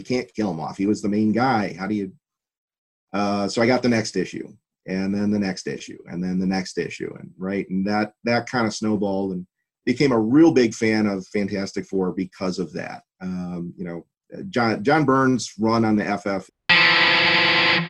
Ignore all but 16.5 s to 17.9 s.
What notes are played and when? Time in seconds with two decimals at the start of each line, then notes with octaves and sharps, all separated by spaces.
16.70 E3 F3